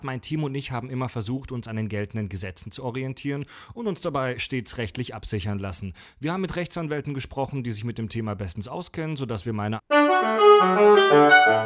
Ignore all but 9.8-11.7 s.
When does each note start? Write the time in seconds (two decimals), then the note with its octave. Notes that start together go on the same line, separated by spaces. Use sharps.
9.91 D4
10.09 F#4
10.23 A3
10.38 G#4
10.60 F#3
10.76 G#3
10.95 G4
11.10 D3
11.30 F#5
11.46 A2